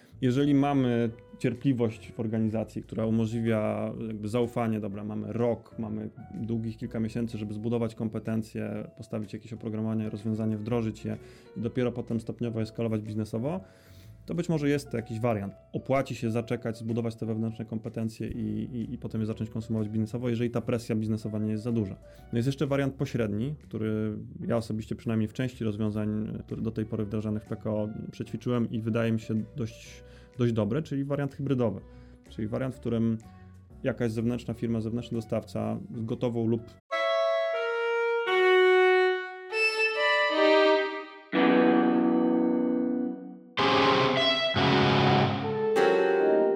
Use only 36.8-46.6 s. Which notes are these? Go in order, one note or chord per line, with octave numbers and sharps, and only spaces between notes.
C#5 E5
A#4
F#4
A4 E7
D5 B5
D#4 G4
F#2 E3 B3
C4 C#4 G4 G#4 C5
E5
G#2 C#3 F#4
G#3 A4
F#3 C4 C#4 F4 G4 A#4
A1 A#3 D#4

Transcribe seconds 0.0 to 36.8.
jeżeli mamy cierpliwość w organizacji, która umożliwia jakby zaufanie, dobra, mamy rok, mamy długich kilka miesięcy, żeby zbudować kompetencje, postawić jakieś oprogramowanie, rozwiązanie, wdrożyć je i dopiero potem stopniowo je skalować biznesowo, to być może jest to jakiś wariant. Opłaci się zaczekać, zbudować te wewnętrzne kompetencje i, i, i potem je zacząć konsumować biznesowo, jeżeli ta presja biznesowa nie jest za duża. No jest jeszcze wariant pośredni, który ja osobiście przynajmniej w części rozwiązań, które do tej pory wdrażanych w PKO przećwiczyłem i wydaje mi się dość, dość dobry, czyli wariant hybrydowy. Czyli wariant, w którym jakaś zewnętrzna firma, zewnętrzny dostawca gotową lub